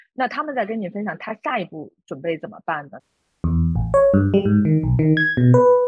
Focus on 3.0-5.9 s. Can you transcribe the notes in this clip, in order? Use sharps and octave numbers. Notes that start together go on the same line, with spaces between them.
E2
A1
C#5
G2
G3
G#2
D#3
B1
D#3
G#6
B2
B4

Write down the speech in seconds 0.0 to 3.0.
那他们在跟你分享，他下一步准备怎么办呢？